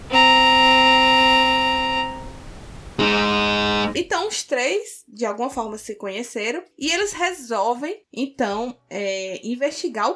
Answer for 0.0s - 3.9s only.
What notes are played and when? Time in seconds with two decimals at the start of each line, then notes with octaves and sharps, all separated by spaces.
0.11 C4 A#5
2.99 G#3 D#4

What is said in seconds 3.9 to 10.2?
Então, os três, de alguma forma, se conheceram e eles resolvem, então, é, investigar o